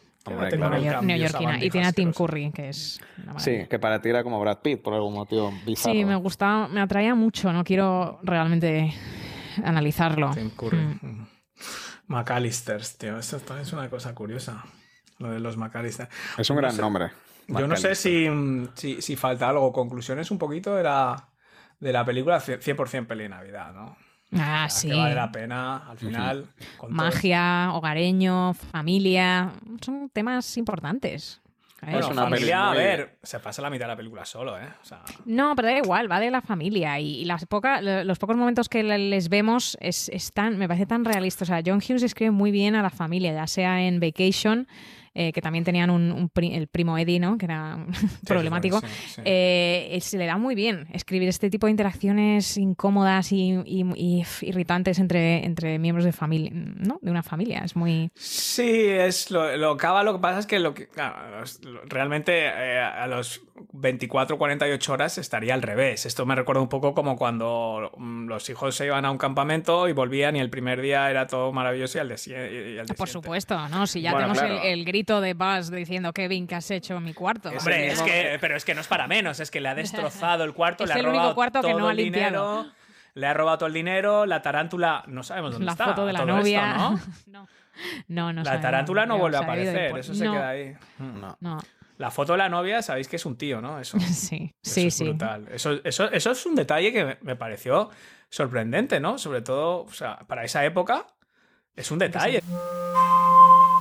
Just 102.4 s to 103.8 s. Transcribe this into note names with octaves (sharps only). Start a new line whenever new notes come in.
F3
C6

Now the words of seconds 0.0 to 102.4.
Hombre, claro. neoyorquina. Y tiene a Tim. Curry, que es una Sí, que para ti era como Brad Pitt, por algún motivo bizarro. Sí, me gustaba, me atraía mucho. No quiero realmente analizarlo. Tim Curry. Mm. McAllisters, tío. Eso también es una cosa curiosa. Lo de los McAllisters. Es un No gran sé. nombre. Yo no sé si, si, si falta algo. Conclusiones un poquito de la, de la película 100% peli Navidad, ¿no? Ah, O sea, sí. Que vale la pena al final. con todo- Magia, hogareño, familia. Son temas importantes. Bueno, Es una familia, a ver, se pasa la mitad de la película solo, ¿eh? O sea, No, pero da igual, va de la familia. Y, y las poca, lo- los pocos momentos que le- les vemos es, es tan- me parece tan realista. O sea, John Hughes escribe muy bien a la familia, ya sea en Vacation, eh, que también tenían un, un pri- el primo Eddie, ¿no? Que era problemático. sí, sí. Eh, se le da muy bien escribir este tipo de interacciones incómodas y, y- y, f- irritantes entre, entre miembros de familia, ¿no? De una familia. Es muy. Sí, es lo, lo cava, lo que pasa es que, lo que claro, realmente eh, a los 24, 48 horas estaría al revés. Esto me recuerda un poco como cuando mm, los hijos se iban a un campamento y volvían y el primer día era todo maravilloso y al, día si- y al día Por siguiente. supuesto, ¿no? Si ya Bueno, tenemos claro. el, el grito de Buzz diciendo Kevin, ¿qué has hecho en mi cuarto? Hombre, es que, pero es que no es para menos, es que le ha destrozado el cuarto, Es le ha el único robado cuarto que no ha el limpiado. dinero, le ha robado todo el dinero, la tarántula, no sabemos dónde la está. foto de la todo esto, novia. ¿no? no, no, no La sabemos. tarántula no vuelve a aparecer, eso se queda ahí. No. No, La foto de la novia, sabéis que es un tío, ¿no? Eso. sí, Eso sí, es sí. brutal. Eso, eso, eso es un detalle que me, pareció sorprendente, ¿no? Sobre todo, o sea, para esa época es un detalle.